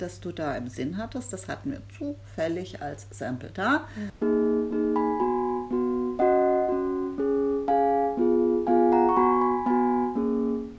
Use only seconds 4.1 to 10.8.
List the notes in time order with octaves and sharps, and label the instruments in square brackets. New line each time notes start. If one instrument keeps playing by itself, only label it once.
[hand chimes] A#3 D#4 G#4
A#3 D#4 G#4
G#5 B5
B3 F#4 G#5 B5
B3 F#4
C#4 F#4 D#5 F#5
C#4 F#4
C#4 G#4
C#4 G#4 F5 G#5
B3 F4 G#4
B3 F4 G#4 F5 G#5
F#5 A#5
C#6
B3 F#4 G#5 B5
G#5 B5
B3 F#4 G#5 B5
A#3 C#4 G#4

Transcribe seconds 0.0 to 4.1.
das du da im Sinn hattest, das hatten wir zufällig als Sample da